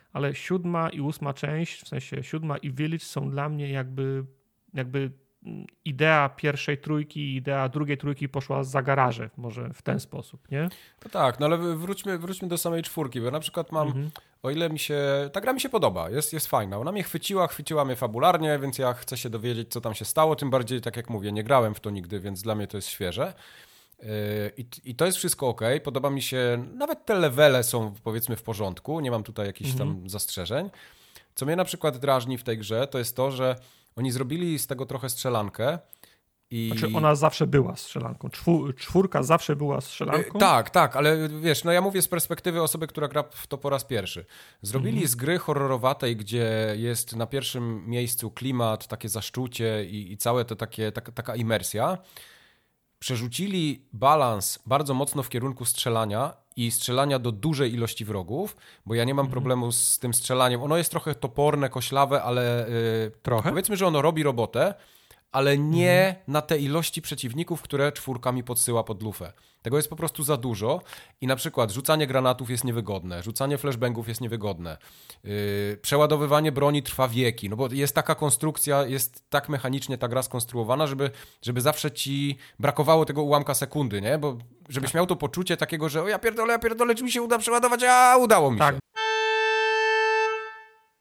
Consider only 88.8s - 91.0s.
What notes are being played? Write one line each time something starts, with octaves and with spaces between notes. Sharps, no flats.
A4 A5 G6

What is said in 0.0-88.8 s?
ale siódma i ósma część, w sensie siódma i Village są dla mnie jakby, jakby mm, idea pierwszej trójki i idea drugiej trójki poszła za garaże, może w ten sposób, nie? No tak, no ale wróćmy, wróćmy do samej czwórki, bo na przykład mam, Mhm. o ile mi się, ta gra mi się podoba, jest, jest fajna, ona mnie chwyciła, chwyciła mnie fabularnie, więc ja chcę się dowiedzieć, co tam się stało, tym bardziej, tak jak mówię, nie grałem w to nigdy, więc dla mnie to jest świeże. Yy, I, I to jest wszystko ok. Podoba mi się, nawet te levele są powiedzmy w porządku, nie mam tutaj jakichś Mhm. tam zastrzeżeń. Co mnie na przykład drażni w tej grze, to jest to, że oni zrobili z tego trochę strzelankę. I... Znaczy ona zawsze była strzelanką. Czwór, czwórka zawsze była strzelanką. E, Tak, tak, ale wiesz, no ja mówię z perspektywy osoby, która gra w to po raz pierwszy. Zrobili Mhm. z gry horrorowatej, gdzie jest na pierwszym miejscu klimat, takie zaszczucie i, i całe to takie, taka, taka imersja. Przerzucili balans bardzo mocno w kierunku strzelania i strzelania do dużej ilości wrogów, bo ja nie Mhm. mam problemu z tym strzelaniem. Ono jest trochę toporne, koślawe, ale yy, Trochę? powiedzmy, że ono robi robotę, ale nie Mhm. na te ilości przeciwników, które czwórka mi podsyła pod lufę. Tego jest po prostu za dużo i na przykład rzucanie granatów jest niewygodne, rzucanie flashbangów jest niewygodne, yy, przeładowywanie broni trwa wieki, no bo jest taka konstrukcja, jest tak mechanicznie ta gra skonstruowana, żeby, żeby zawsze ci brakowało tego ułamka sekundy, nie? Bo żebyś Tak. miał to poczucie takiego, że o ja pierdolę, ja pierdolę, czy mi się uda przeładować, a udało mi Tak, się.